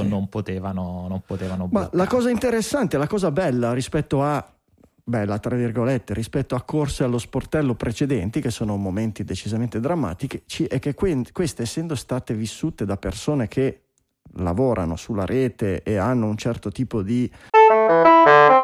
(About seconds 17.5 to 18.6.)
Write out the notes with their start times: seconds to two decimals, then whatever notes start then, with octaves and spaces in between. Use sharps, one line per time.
17.54 A4
17.70 A3
17.89 E3
18.05 E4
18.26 D3
18.49 C4